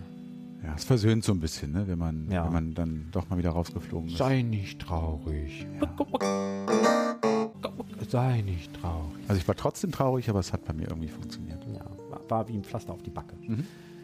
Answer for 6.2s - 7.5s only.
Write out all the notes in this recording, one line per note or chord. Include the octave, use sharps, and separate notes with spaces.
G2 C#6 D6
C#2 A2 D6
A#3 C4 D4 D#4
A2 C#3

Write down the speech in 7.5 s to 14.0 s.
Sei nicht traurig. Also ich war trotzdem traurig, aber es hat bei mir irgendwie funktioniert. Ja, war, war wie ein Pflaster auf die Backe.